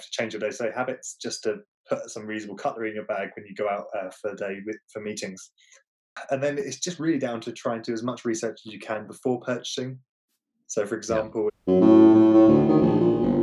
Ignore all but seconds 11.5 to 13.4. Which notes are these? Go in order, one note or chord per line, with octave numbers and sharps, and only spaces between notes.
F#2
A2
A2
A2
D2
D#3
A#1
A#2
G1